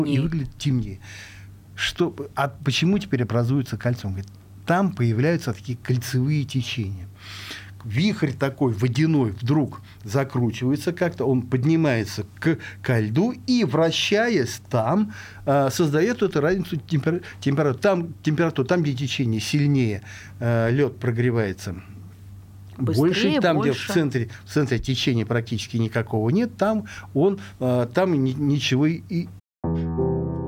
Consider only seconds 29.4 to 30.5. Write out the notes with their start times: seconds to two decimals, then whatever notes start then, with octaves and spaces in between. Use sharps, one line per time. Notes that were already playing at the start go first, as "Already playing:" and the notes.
29.64 E2
29.97 C3 E3 G3